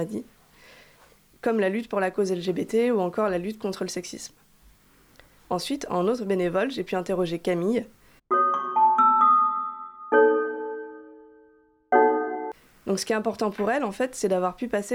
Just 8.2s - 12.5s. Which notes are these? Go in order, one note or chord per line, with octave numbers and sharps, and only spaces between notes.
F#4 C#5 D#6
C#6
A5
E6
D#6
D#4 A4 C#5
D#4 F#4 A4 C#5 F#5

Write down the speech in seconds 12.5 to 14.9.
Donc ce qui est important pour elle, en fait, c'est d'avoir pu passer